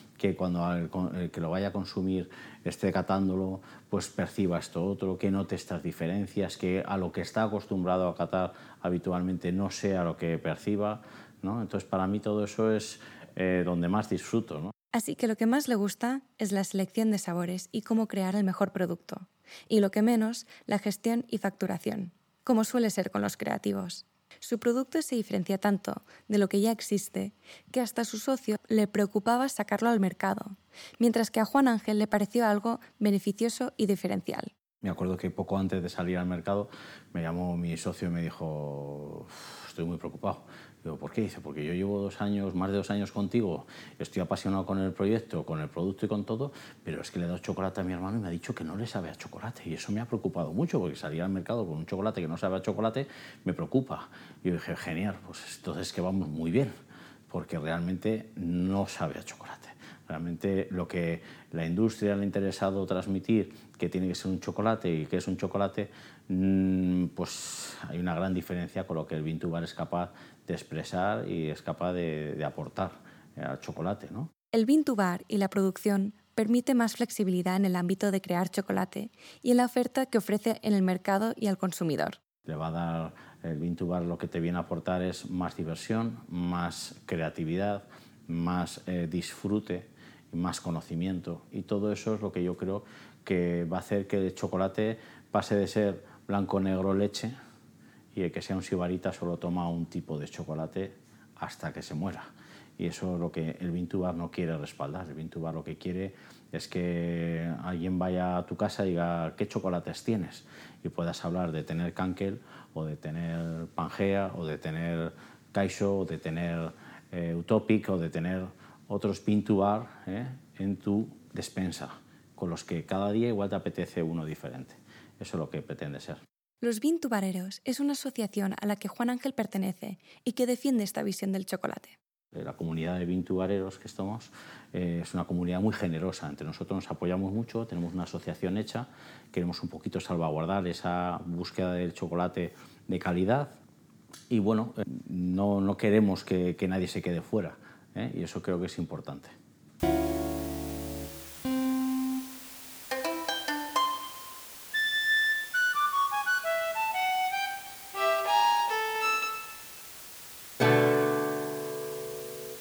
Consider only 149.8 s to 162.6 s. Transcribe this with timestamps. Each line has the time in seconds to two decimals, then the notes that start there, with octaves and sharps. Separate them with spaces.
149.83 D2 F#3 C#4 E4 F4 F#5
151.45 C4
152.91 C4
153.04 E4
153.28 G5
153.48 D4
153.76 C6
154.74 A6
155.54 F#6
155.75 D6
155.92 C#6
156.11 G#5
156.26 F#6
156.44 E5
156.75 A5
156.93 F#5
157.31 G5
157.94 G4 E5
158.26 G#5 A#5
158.69 A4
159.00 E6
160.60 B2 D3 A3 B3